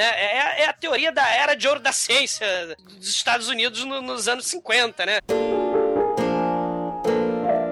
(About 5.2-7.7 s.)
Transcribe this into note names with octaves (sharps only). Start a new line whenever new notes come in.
A#3 D4 F4 G4 A4
F#4 G#4
G4 A4
G#4 A#4
F3 A#3 D4
F3 A#3 D4 A4 B4
F5
D5 E5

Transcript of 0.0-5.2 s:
É, é a teoria da era de ouro da ciência dos Estados Unidos no- nos anos 50, né?